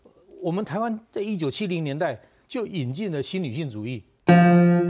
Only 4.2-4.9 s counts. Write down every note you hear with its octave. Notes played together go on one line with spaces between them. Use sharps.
F3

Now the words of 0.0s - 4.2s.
我们台湾在一九七零年代就引进了新女性主义